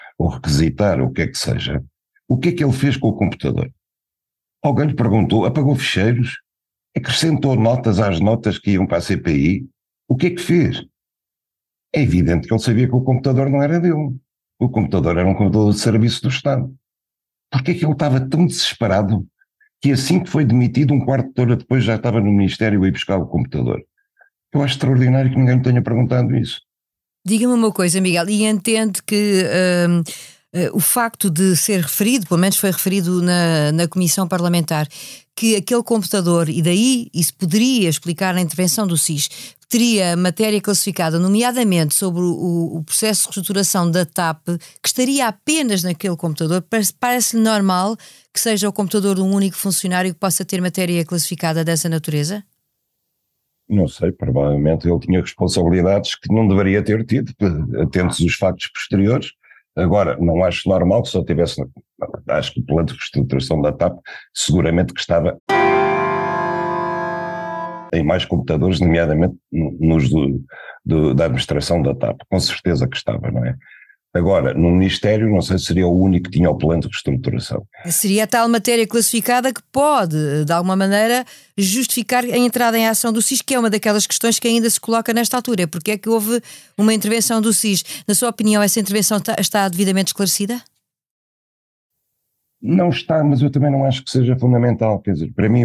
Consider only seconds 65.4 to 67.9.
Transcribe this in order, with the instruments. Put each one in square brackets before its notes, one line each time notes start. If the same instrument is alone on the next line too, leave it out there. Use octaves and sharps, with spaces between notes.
[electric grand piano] G1 F4 [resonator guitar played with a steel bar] A2 G4 [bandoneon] F3 E4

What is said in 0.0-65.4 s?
ou requisitar, ou o que é que seja, o que é que ele fez com o computador? Alguém lhe perguntou, apagou ficheiros? Acrescentou notas às notas que iam para a CPI? O que é que fez? É evidente que ele sabia que o computador não era dele. O computador era um computador de serviço do Estado. Porquê é que ele estava tão desesperado que assim que foi demitido, um quarto de hora depois já estava no Ministério a ir buscar o computador? Eu acho extraordinário que ninguém me tenha perguntado isso. Diga-me uma coisa, Miguel, e entende que uh, uh, o facto de ser referido, pelo menos foi referido na, na Comissão Parlamentar, que aquele computador, e daí isso poderia explicar a intervenção do SIS, teria matéria classificada, nomeadamente sobre o, o, processo de reestruturação da TAP, que estaria apenas naquele computador, parece-lhe normal que seja o computador de um único funcionário que possa ter matéria classificada dessa natureza? Não sei, provavelmente ele tinha responsabilidades que não deveria ter tido, atentos os factos posteriores. Agora, não acho normal que só tivesse, acho que o plano de reestruturação da TAP seguramente que estava